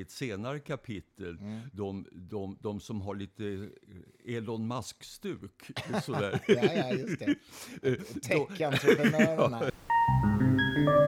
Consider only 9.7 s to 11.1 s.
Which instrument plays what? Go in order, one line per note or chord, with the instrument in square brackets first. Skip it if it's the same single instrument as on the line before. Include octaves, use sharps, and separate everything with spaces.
[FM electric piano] A#5
C2
G#2
C3
G#6
D3
D5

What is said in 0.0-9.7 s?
ett senare kapitel. Mm. De, de, de, som har lite eh, Elon Musk-stuk. ja, ja, just det. Eh, Tech-entreprenörerna,